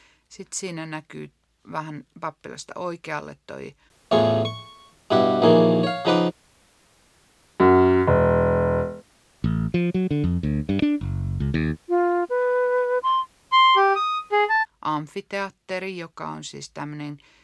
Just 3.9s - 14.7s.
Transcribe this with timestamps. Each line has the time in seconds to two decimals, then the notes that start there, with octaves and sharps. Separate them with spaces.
4.11 A1 E2 A2 F4 G#4 C#6
4.45 C#6
5.11 G2 B2 E4 G4 F#5
5.42 A#1 D#2 E3 A#3 G#4
5.83 C#5 F5
6.05 C#3 F3 D#4 B4 F#5 D6
7.60 F#2
8.07 E1
9.44 A1
9.74 F3
9.94 F#3
10.11 D3
10.24 F2
10.43 D2
10.69 G2
10.82 D4
11.01 F#1
11.40 C#2
11.54 D#2
11.89 F4
12.30 B4
13.03 C6
13.52 C6
13.76 G4
13.95 D#6
14.32 G#4
14.49 A5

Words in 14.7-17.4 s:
amfiteatteri, joka on siis tämmöinen